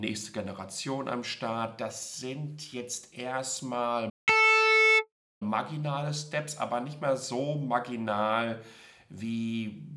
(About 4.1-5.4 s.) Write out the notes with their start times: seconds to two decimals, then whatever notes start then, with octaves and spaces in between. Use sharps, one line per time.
4.29 A4